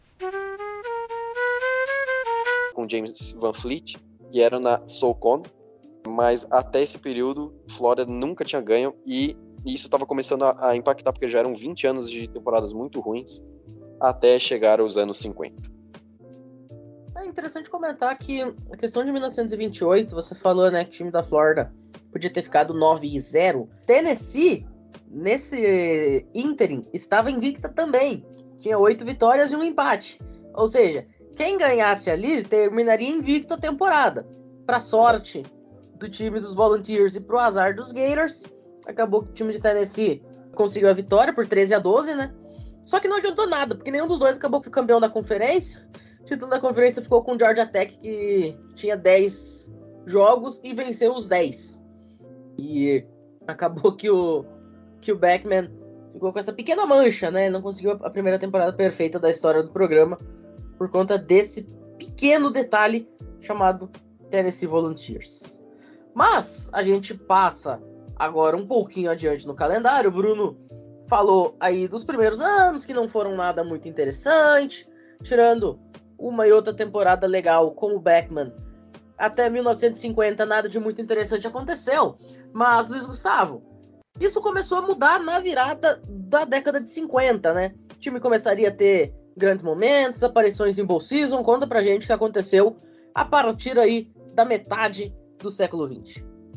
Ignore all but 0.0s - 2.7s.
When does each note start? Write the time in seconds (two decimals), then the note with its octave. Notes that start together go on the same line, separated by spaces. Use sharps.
0.21 F#4
0.32 G4
0.58 G#4
0.83 B4
0.87 A#4
1.09 A#4
1.35 B4
1.60 C5
1.87 C#5
2.06 C5
2.25 A#4
2.45 B4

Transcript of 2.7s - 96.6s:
com James Van Fleet, que era na SoCon, mas até esse período Flórida nunca tinha ganho e isso estava começando a, a, impactar porque já eram 20 anos de temporadas muito ruins até chegar aos anos 50. É interessante comentar que a questão de 1928, você falou, né, que o time da Flórida podia ter ficado 9 e 0. Tennessee, nesse ínterim, estava invicta também. Tinha oito vitórias e um empate. Ou seja, quem ganhasse ali terminaria invicto a temporada. Para sorte do time dos Volunteers e pro azar dos Gators, acabou que o time de Tennessee conseguiu a vitória por 13 a 12, né? Só que não adiantou nada, porque nenhum dos dois acabou campeão da conferência. O título da conferência ficou com o Georgia Tech, que tinha 10 jogos e venceu os 10. E acabou que o, que o Beckman ficou com essa pequena mancha, né? Não conseguiu a primeira temporada perfeita da história do programa por conta desse pequeno detalhe chamado Tennessee Volunteers. Mas a gente passa agora um pouquinho adiante no calendário. O Bruno falou aí dos primeiros anos que não foram nada muito interessante, tirando uma e outra temporada legal com o Beckman. Até 1950 nada de muito interessante aconteceu, mas Luiz Gustavo, isso começou a mudar na virada da década de 50, né? O time começaria a ter grandes momentos, aparições em Bowl Season. Conta pra gente o que aconteceu a partir aí da metade do século XX.